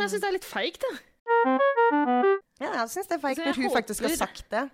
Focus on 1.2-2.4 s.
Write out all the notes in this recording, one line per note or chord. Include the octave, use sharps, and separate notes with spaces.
A#4
C4
C#5
A#4
D4
B3
G4